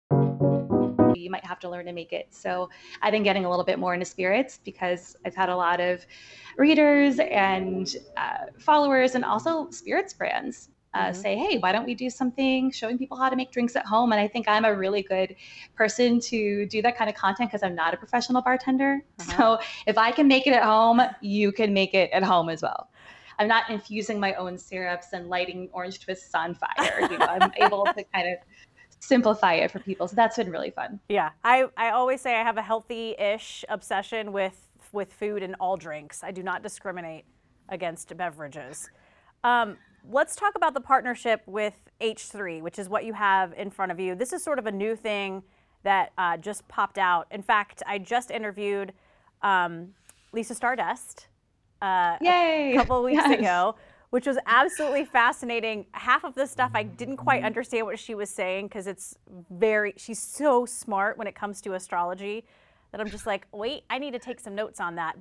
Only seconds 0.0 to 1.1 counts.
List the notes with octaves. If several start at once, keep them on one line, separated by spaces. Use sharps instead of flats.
C#3 F#3 A#3 C#4
C#3 F#3 A#3 C#4
A#2 G3 B3 D#4
A#2 G3 B3 D#4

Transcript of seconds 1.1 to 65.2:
You might have to learn to make it. So I've been getting a little bit more into spirits because I've had a lot of readers and uh, followers and also spirits brands uh, mm-hmm. say, hey, why don't we do something showing people how to make drinks at home? And I think I'm a really good person to do that kind of content because I'm not a professional bartender. Uh-huh. So if I can make it at home, you can make it at home as well. I'm not infusing my own syrups and lighting orange twists on fire. You know, I'm able to kind of simplify it for people. So that's been really fun. Yeah. I, I always say I have a healthy ish obsession with with food and all drinks. I do not discriminate against beverages. Um, let's talk about the partnership with H3, which is what you have in front of you. This is sort of a new thing that uh, just popped out. In fact, I just interviewed um, Lisa Stardust uh, a couple of weeks yes. ago, which was absolutely fascinating. Half of the stuff I didn't quite understand what she was saying because it's very, she's so smart when it comes to astrology that I'm just like, wait, I need to take some notes on that.